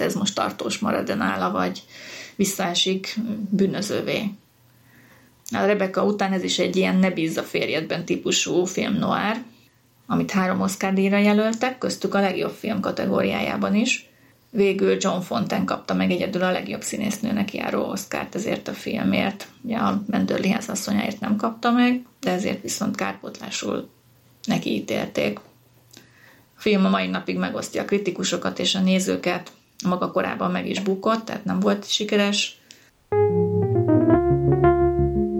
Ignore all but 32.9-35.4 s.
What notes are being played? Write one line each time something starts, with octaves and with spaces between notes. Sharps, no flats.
G#2 G#4
F3
G#2
A#2 G4
F4
A#2
D#4
B3 E4
E4
C#2 F4
C#3
C#3 F#4
C#2 F4
C#2
C#2
G#3